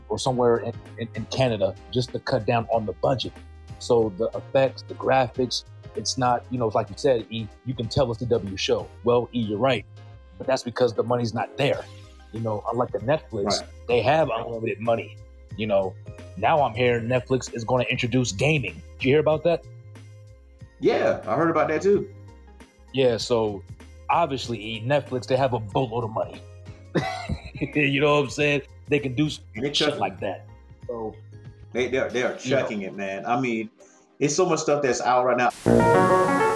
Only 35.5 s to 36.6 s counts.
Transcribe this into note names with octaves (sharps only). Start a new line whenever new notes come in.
A#1
A#4
F#3
F#3
C#4
A4